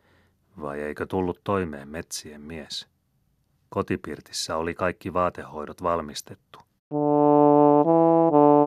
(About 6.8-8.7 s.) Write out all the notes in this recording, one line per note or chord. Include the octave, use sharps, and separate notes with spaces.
D3
E3
D3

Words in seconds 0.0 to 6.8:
Vai eikö tullut toimeen metsien mies? Kotipirtissä oli kaikki vaatehoidot valmistettu,